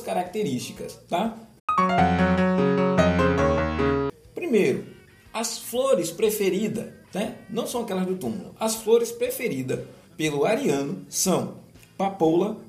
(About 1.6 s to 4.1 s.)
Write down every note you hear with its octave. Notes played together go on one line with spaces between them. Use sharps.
D#6
F#3 C#6
F5
F2 F#5
F#3
F#3
C#3
F#3
F2 D#5
C#3 C5
D#2 C#5
D#2
C#3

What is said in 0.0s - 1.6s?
características, tá?